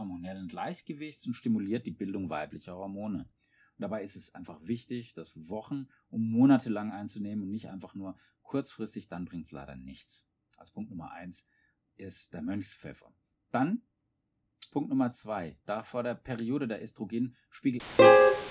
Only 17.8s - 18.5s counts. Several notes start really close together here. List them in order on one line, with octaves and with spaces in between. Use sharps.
C5 G4 G#4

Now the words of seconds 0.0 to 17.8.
hormonellen Gleichgewichts und stimuliert die Bildung weiblicher Hormone. Und dabei ist es einfach wichtig, das Wochen und Monate lang einzunehmen und nicht einfach nur kurzfristig, dann bringt es leider nichts. Also Punkt Nummer eins ist der Mönchspfeffer. Dann Punkt Nummer zwei. Da vor der Periode der Östrogenspiegel